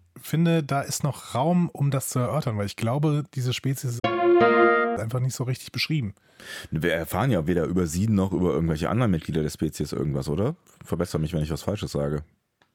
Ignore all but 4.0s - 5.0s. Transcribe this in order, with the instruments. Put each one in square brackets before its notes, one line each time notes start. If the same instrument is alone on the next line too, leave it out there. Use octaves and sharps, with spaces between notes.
[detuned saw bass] F4 [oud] C#5
[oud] A#3 [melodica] D#5 F5